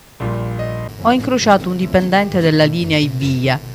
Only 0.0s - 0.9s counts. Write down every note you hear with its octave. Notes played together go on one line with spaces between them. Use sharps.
A#1 A#2 G3
D#5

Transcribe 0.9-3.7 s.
ho incrociato un dipendente della linea Ibiya